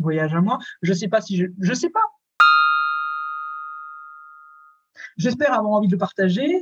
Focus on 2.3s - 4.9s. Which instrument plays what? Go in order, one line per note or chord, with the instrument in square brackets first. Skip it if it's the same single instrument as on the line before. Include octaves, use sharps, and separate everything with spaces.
[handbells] D#6 F6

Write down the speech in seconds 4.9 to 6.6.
J'espère avoir envie de le partager.